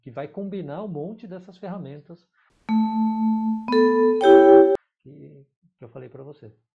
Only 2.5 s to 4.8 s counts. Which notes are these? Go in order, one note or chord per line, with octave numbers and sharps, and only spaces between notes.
A3
B3 A4
E4 G4 C#5 G5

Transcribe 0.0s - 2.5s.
que vai combinar um monte dessas ferramentas